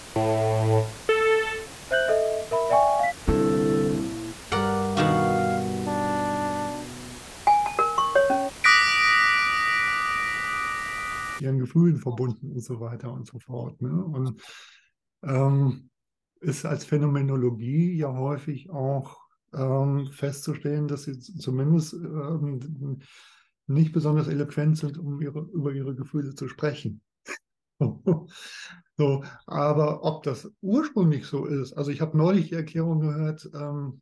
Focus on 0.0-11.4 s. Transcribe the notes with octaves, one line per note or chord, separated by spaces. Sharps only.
A2
A4
C5 E5 F#6 G6 F#7
A4 D#5 E5
A#4 E5 B5
D5 E5 G5 G#5 C#6
F5 B6
C2 A#2 D3 E4 A4 A5
G2 G3 A#4 D5 F#5
B2 D#3 F#4 F5
D4
G#5
A5
A#4
C#6
C#5
C#4
D6 D#6 F#6 A#6 B6 D7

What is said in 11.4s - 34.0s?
ihren Gefühlen verbunden und so weiter und so fort. Ne? Und ähm, ist als Phänomenologie ja häufig auch ähm, festzustellen, dass sie zumindest ähm, nicht besonders eloquent sind, um ihre, über ihre Gefühle zu sprechen. so, aber ob das ursprünglich so ist, also ich habe neulich die Erklärung gehört, ähm,